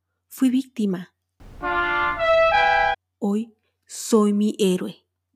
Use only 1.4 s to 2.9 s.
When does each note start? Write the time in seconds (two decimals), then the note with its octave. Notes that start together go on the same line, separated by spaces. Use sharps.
1.63 D4 F4
2.19 E5
2.52 B4 E5 G5 G#5